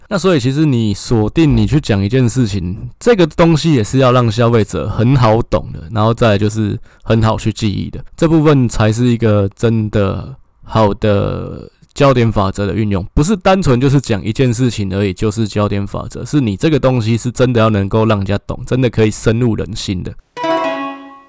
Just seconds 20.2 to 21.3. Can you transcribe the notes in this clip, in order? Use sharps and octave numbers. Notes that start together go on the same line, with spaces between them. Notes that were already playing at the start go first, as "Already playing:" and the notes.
B4
E4
F#4
C5
C#4